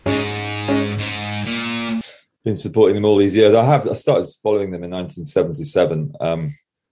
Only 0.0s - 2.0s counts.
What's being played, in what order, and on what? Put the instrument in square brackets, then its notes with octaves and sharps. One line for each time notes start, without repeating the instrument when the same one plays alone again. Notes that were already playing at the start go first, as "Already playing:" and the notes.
[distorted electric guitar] G#2 [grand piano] G#3 C#4
[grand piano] G#3 C#4
[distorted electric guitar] G#2
A#2